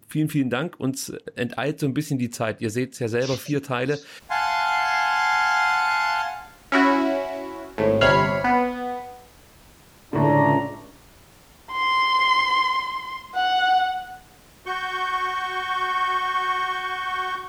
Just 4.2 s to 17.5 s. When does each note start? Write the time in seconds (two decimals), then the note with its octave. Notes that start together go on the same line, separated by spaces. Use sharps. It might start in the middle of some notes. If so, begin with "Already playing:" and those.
4.30 F5 F#5 G#5 A5 C6
6.72 C#4 E4 F#4
7.78 G#1 A2
8.01 G1 C3 C#5 B5 F6 C7
8.44 B3
10.13 C#2 A2 D3 D4 A#5
11.72 C6
13.35 F#5
14.66 F#4 C#6 G6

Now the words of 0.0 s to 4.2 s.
Vielen, vielen Dank. Uns enteilt so ein bisschen die Zeit. Ihr seht ja selber vier Teile,